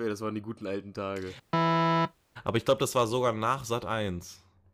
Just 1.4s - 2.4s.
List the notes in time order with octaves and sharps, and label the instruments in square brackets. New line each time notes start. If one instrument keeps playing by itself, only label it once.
[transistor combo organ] E3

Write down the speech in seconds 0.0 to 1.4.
ey, das waren die guten alten Tage.